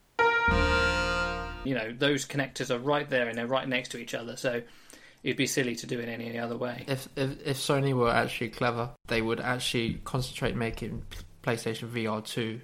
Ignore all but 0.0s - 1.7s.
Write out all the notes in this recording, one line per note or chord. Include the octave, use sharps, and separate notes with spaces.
A#4
D#1 F3 D4